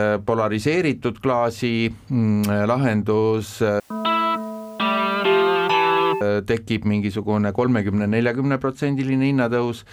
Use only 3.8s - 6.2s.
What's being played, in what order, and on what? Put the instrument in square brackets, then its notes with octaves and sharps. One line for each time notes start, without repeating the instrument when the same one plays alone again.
[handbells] A3
[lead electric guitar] E4
[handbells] A3
[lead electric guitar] G3 [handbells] A3
[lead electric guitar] F3 [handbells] G4
[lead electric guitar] E3 [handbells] A5